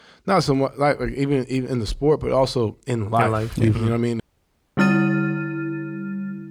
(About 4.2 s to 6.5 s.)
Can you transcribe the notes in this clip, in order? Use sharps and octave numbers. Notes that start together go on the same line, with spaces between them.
D3 G3 E4 F6 A6 D#7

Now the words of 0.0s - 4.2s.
Not so much like, like even even in the sport, but also in life. life, You know what I mean?